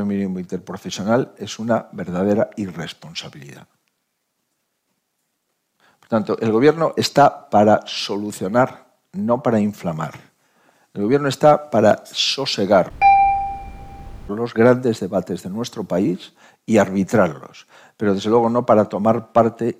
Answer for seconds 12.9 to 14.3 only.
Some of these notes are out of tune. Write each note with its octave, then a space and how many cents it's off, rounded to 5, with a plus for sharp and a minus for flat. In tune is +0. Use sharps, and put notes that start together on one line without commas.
G5 +15